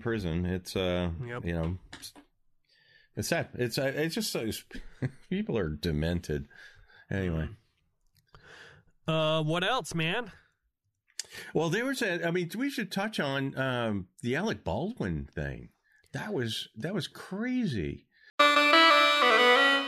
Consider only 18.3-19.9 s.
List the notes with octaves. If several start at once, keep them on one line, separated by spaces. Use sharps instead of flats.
D4
D4
E4
D4
B3
A3
B3
C#4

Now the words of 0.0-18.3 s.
prison. It's uh, Yep. you know, it's, it's sad. It's uh, it's just so people are demented. Anyway. Uh, what else, man? Well, there was a. I mean, we should touch on um, the Alec Baldwin thing. That was that was crazy.